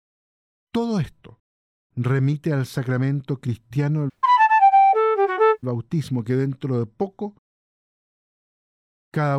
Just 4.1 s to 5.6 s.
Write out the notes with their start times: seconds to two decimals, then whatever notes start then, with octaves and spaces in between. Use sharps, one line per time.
4.23 C6
4.26 B5
4.38 A5
4.49 A5
4.60 G5
4.72 G5
4.94 A4
5.16 G4
5.27 F#4
5.39 A4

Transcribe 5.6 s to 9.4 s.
bautismo que dentro de poco cada